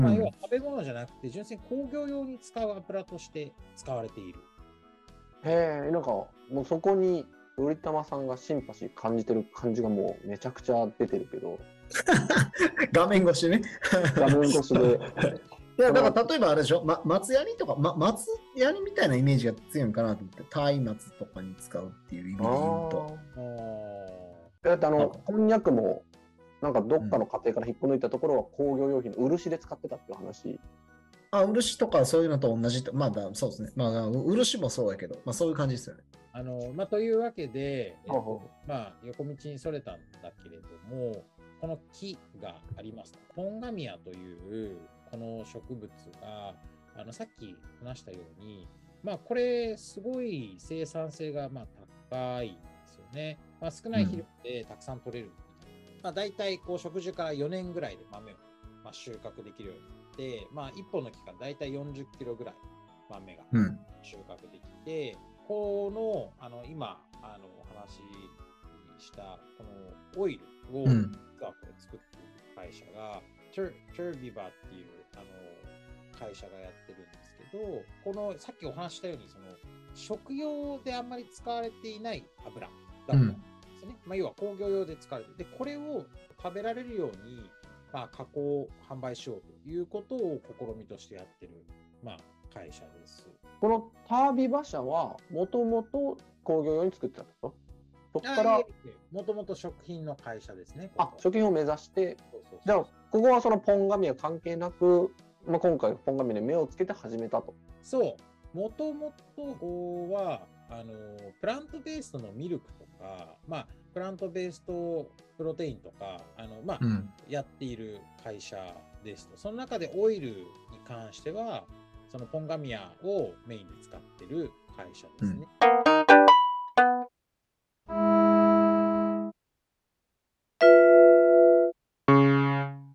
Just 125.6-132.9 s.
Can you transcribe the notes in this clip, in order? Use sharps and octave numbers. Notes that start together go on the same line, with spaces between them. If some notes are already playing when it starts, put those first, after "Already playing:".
A#3 B3
D#3 D#4
D4 G4 B4
B5
B3
G#3 E4
F4 B4 E5
C#3 C#6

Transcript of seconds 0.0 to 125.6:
まあ、要は食べ物じゃなくて、純粋に工業用に使う油として使われている。へえ、なんか、もうそこに、頼玉さんがシンパシー感じてる感じがもうめちゃくちゃ出てるけど、画面越しね。画面越しで、いや、だから例えばあれでしょ、ま、松ヤニとか、ま、松ヤニみたいなイメージが強いのかなと思って、松明とかに使うっていう意味で言うと。だってあの、こんにゃくも、なんかどっかの家庭から引っこ抜いたところは工業用品の漆で使ってたっていう話。あ、漆とかそういうのと同じと、まあだ、そうですね。まあ、漆もそうやけど、まあそういう感じですよね。あのまあ、というわけで、えっとまあ、横道にそれたんだけれども、この木があります。ポンガミアというこの植物が、あのさっき話したように、まあ、これ、すごい生産性がまあ高いですよね。まあ、少ない肥料でたくさん取れるみたいな。まあ、大体こう植樹から4年ぐらいで豆を まあ収穫できるようになって、まあ、1本の期間、大体40キロぐらい 豆がうん。収穫できて、この、あの、今、あの、お話しした、このオイルを、うん。実はこれ作っている会社が、トゥトゥービバっていう、あの、会社がやってるんですけど、この、さっきお話ししたように、その、食用であんまり使われていない油だったんですね。まあ、要は工業用で使われてる。で、これを食べられるように、まあ、加工、販売しようということを試みとしてやってる、まあ、会社です。このタービ馬車は、もともと工業用に作ってたとそこから、もともと食品の会社ですね。あ、食品を目指して、そうそうそうじゃあ、ここはそのポンガミは関係なく、まあ、今回ポンガミで目をつけて始めたと。そう、もともとは、あの、プラントベーストのミルクとか、まあ、プラントベーストプロテインとか、あの、まあ、うん。やっている会社ですと。その中でオイルに関しては、そのポンガミアをメインで使ってる会社ですね。